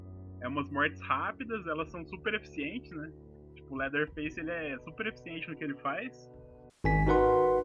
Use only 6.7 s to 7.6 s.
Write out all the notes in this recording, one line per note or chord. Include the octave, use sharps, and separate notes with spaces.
G#1 G#5 B6
D#4 F#4 A#4 B4 F#5 C6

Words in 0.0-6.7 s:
É umas mortes rápidas, elas são super eficientes, né? Tipo, o Leatherface ele é super eficiente no que ele faz.